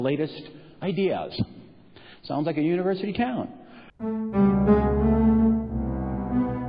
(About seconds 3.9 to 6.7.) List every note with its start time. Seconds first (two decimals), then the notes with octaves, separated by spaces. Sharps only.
4.00 A3
4.33 C#2 B2 G3
4.66 G#3
4.99 A3
5.66 C2 B2
6.32 B3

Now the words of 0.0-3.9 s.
latest ideas. Sounds like a university town.